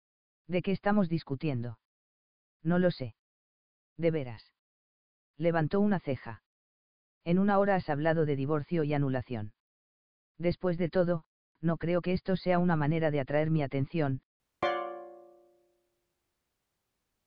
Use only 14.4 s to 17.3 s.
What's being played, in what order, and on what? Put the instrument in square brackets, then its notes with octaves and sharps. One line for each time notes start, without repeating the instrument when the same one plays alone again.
[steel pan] F4 C#5 D5 F#5 C6 D6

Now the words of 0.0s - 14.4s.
¿De qué estamos discutiendo? No lo sé. De veras. Levantó una ceja. En una hora has hablado de divorcio y anulación. Después de todo, no creo que esto sea una manera de atraer mi atención,